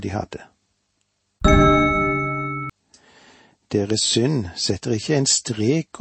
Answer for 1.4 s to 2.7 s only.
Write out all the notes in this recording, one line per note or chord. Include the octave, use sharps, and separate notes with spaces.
C#3 D4 G4 D#5 E6 C#7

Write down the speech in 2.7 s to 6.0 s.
Deres synd setter ikke en strek